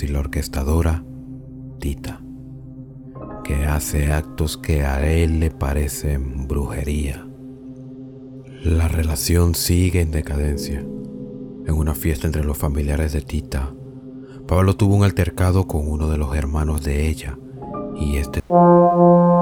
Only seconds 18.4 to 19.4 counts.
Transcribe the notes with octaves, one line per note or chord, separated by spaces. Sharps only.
F3
F3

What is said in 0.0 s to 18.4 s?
y la orquestadora, Tita, que hace actos que a él le parecen brujería. La relación sigue en decadencia. En una fiesta entre los familiares de Tita, Pablo tuvo un altercado con uno de los hermanos de ella y este